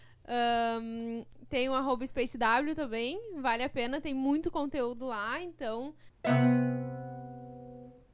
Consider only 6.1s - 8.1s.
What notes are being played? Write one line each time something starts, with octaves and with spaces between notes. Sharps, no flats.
C3 B3 E5